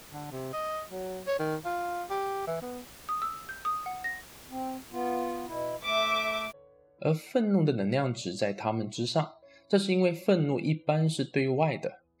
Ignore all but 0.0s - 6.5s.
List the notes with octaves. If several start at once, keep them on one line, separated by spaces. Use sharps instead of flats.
D3
C3
D#5
F#3
C#5
D#3
F4
G4
E3
B3
D#6
E6
G6
D#6
F#5
A#6
C4
B3 F4
B2 E4
A3 E5 D6